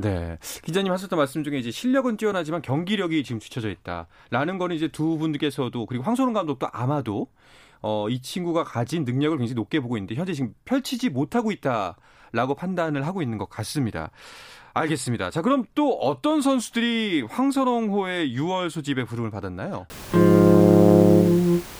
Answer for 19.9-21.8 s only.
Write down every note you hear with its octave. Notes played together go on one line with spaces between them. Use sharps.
G#2 F3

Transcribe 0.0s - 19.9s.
네. 기자님 하셨던 말씀 중에 이제 실력은 뛰어나지만 경기력이 지금 뒤쳐져 있다라는 거는 이제 두 분께서도 그리고 황소롱 감독도 아마도 어, 이 친구가 가진 능력을 굉장히 높게 보고 있는데 현재 지금 펼치지 못하고 있다라고 판단을 하고 있는 것 같습니다. 알겠습니다. 자, 그럼 또 어떤 선수들이 황선홍호의 6월 소집에 부름을 받았나요?